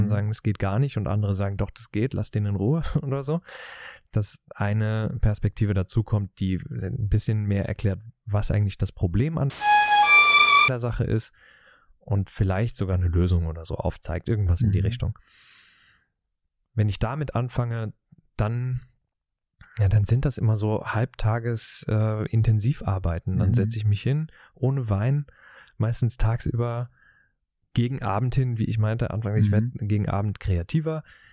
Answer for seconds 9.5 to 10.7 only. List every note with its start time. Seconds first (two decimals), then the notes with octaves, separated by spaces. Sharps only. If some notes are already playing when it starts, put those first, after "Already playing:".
9.62 G#5
10.05 D6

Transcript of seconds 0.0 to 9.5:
und sagen, es geht gar nicht und andere sagen, doch, das geht, lass den in Ruhe oder so. Dass eine Perspektive dazu kommt, die ein bisschen mehr erklärt, was eigentlich das Problem an